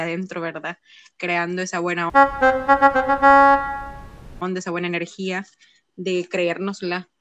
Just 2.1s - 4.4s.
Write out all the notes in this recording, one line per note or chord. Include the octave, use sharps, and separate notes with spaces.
C#4
C4
C#4
C#4
C4
C#4
C#4